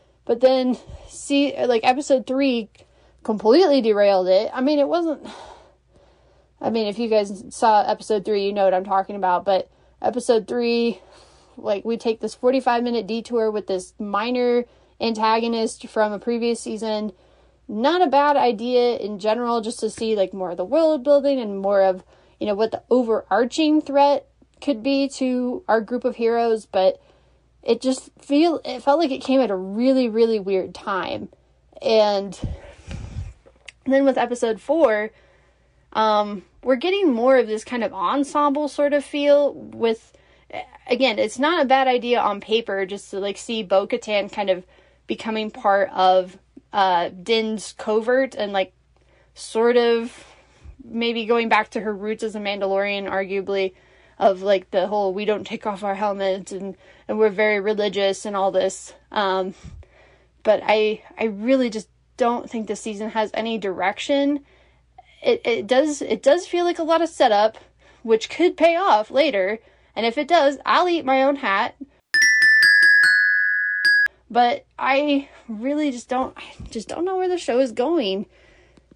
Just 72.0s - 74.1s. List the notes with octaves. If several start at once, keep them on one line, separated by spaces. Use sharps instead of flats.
A6
B6
A6
G#6
G#6
F#6
G#6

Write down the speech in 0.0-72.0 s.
But then, see, like episode three completely derailed it. I mean, it wasn't. I mean, if you guys saw episode three, you know what I'm talking about, but episode three, like we take this 45 minute detour with this minor antagonist from a previous season. Not a bad idea in general, just to see like more of the world building and more of, you know, what the overarching threat could be to our group of heroes, but it just feel it felt like it came at a really, really weird time. And then with episode four, um, we're getting more of this kind of ensemble sort of feel with again it's not a bad idea on paper just to like see bo-katan kind of becoming part of uh din's covert and like sort of maybe going back to her roots as a mandalorian arguably of like the whole we don't take off our helmets and and we're very religious and all this. Um but i i really just don't think this season has any direction it, it does it does feel like a lot of setup, which could pay off later. And if it does, I'll eat my own hat.